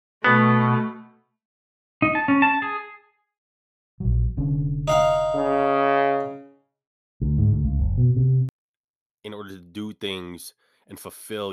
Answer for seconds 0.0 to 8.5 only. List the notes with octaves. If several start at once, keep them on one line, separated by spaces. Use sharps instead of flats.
B2 A3 B3
D#4
A5
C#4
A5
G#4
A#1 F#3
F1 D3 C#4
D#4 F5 F#5
C#3
D2
G#2
D2
C#2
F#1
B2
C3